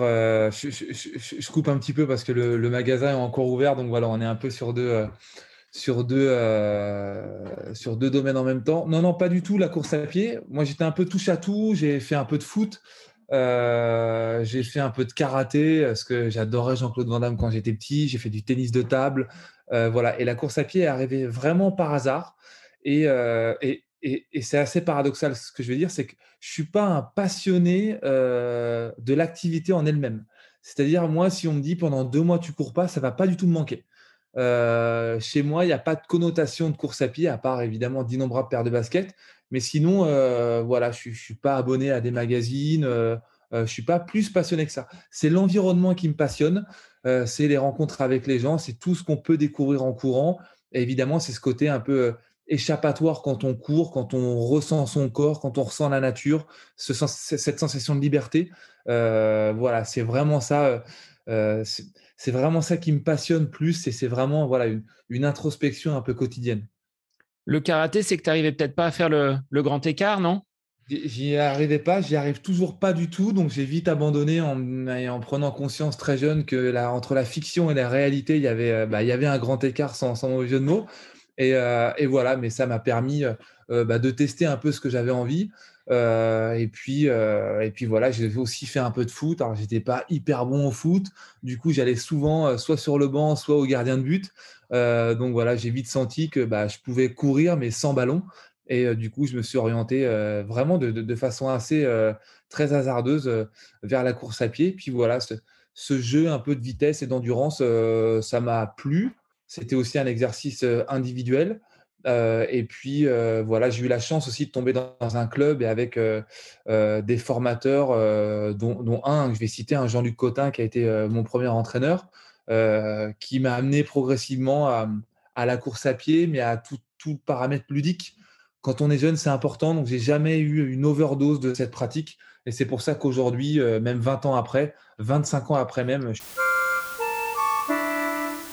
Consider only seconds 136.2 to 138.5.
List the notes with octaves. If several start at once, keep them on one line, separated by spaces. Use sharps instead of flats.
C5 D6 F6
A#4 A5
A5 C#6 D6
D4 E4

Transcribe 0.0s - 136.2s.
Je, coupe un petit peu parce que le, le, magasin est encore ouvert, donc voilà, on est un peu sur deux sur deux sur deux domaines en même temps. Non non, pas du tout la course à pied. Moi, j'étais un peu touche à tout. J'ai fait un peu de foot. Euh, j'ai fait un peu de karaté parce que j'adorais Jean-Claude Van Damme quand j'étais petit. J'ai fait du tennis de table. Euh, voilà. Et la course à pied est arrivée vraiment par hasard. Et, euh, et, et, et c'est assez paradoxal. Ce que je veux dire, c'est que je suis pas un passionné euh, de l'activité en elle-même. C'est-à-dire, moi, si on me dit pendant deux mois tu cours pas, ça va pas du tout me manquer. Chez moi, il n'y a pas de connotation de course à pied, à part évidemment d'innombrables paires de baskets. Mais sinon, voilà, je ne suis pas abonné à des magazines. je ne suis pas plus passionné que ça. C'est l'environnement qui me passionne. c'est les rencontres avec les gens. C'est tout ce qu'on peut découvrir en courant. Et évidemment, c'est ce côté un peu échappatoire quand on court, quand on ressent son corps, quand on ressent la nature, ce, cette sensation de liberté. Euh, voilà, c'est vraiment ça. Euh, euh, c'est vraiment ça qui me passionne plus et c'est vraiment voilà une, introspection un peu quotidienne. Le karaté, c'est que tu n'arrivais peut-être pas à faire le, grand écart, non? J'y arrivais pas, j'y arrive toujours pas du tout, donc j'ai vite abandonné en, en, prenant conscience très jeune que là, entre la fiction et la réalité, il y avait, bah, il y avait un grand écart sans, sans mauvais jeu de mots. Euh, et, voilà, mais ça m'a permis euh, euh, bah, de tester un peu ce que j'avais envie. Et puis, et puis voilà, j'ai aussi fait un peu de foot. Alors, j'étais pas hyper bon au foot. Du coup, j'allais souvent soit sur le banc, soit au gardien de but. donc voilà, j'ai vite senti que bah, je pouvais courir, mais sans ballon. Et du coup, je me suis orienté vraiment de, façon assez très hasardeuse vers la course à pied. Puis voilà, ce jeu un peu de vitesse et d'endurance, ça m'a plu. C'était aussi un exercice euh, individuel. Euh, et puis euh, voilà, j'ai eu la chance aussi de tomber dans, un club et avec des formateurs, dont, un, je vais citer un Jean-Luc Cotin qui a été mon premier entraîneur, qui m'a amené progressivement à, la course à pied, mais à tout, tout paramètre ludique. Quand on est jeune, c'est important. Donc j'ai jamais eu une overdose de cette pratique. Et c'est pour ça qu'aujourd'hui, euh, même 20 ans après, 25 ans après même, je